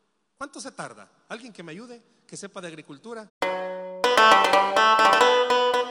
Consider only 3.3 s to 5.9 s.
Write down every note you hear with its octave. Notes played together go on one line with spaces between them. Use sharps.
F#3
B3
A3
G3
F#3
G3
A3
A3
G3
A3
B3
B3
B3